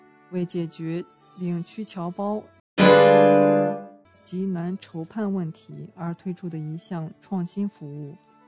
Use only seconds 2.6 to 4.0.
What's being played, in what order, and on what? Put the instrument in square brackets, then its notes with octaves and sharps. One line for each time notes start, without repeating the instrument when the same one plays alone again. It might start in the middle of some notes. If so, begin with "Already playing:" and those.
[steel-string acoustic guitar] D3 G3 G#3 D4 F4 B4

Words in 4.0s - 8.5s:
极难筹判问题而推出的一项创新服务。